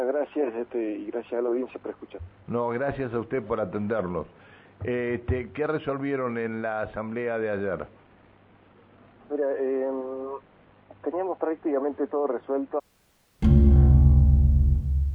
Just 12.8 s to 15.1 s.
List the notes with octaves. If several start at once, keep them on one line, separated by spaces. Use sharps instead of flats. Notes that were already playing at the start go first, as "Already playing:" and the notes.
F1 C#2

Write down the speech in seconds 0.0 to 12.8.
gracias este, y gracias a la audiencia por escuchar. No, gracias a usted por atendernos. Este, ¿Qué resolvieron en la asamblea de ayer? Mira, eh, teníamos prácticamente todo resuelto